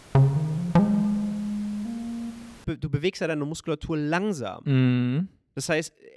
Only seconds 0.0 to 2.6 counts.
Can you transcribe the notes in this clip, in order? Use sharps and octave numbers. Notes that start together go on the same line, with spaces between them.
C#3
D#3
F3
F3
G#3
A#3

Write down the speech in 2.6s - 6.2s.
be du bewegst ja deine Muskulatur langsam. Mhm. Das heißt,